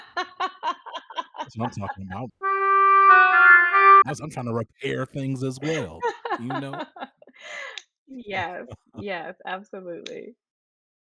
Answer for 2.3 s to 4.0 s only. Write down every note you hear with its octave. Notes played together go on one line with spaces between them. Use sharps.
G4
F#4
F4
G4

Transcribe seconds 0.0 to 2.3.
That's what I'm talking about.